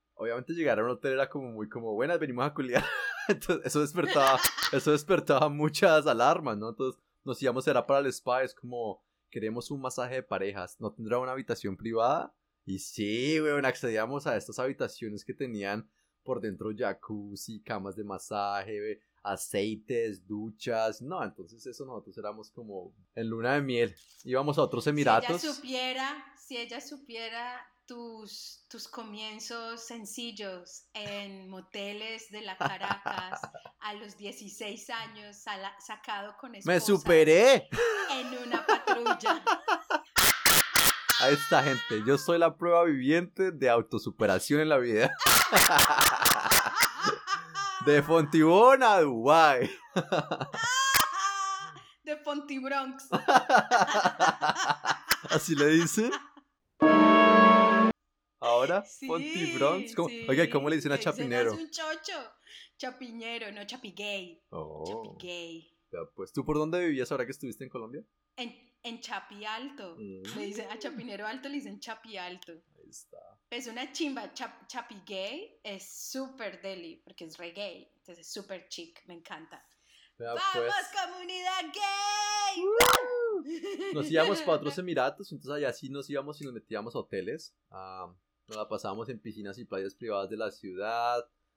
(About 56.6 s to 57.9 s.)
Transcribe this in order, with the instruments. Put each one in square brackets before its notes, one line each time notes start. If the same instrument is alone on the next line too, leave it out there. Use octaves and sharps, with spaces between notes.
[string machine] G3 A3 [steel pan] D#4 [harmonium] E4 A4 A#4 [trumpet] C#5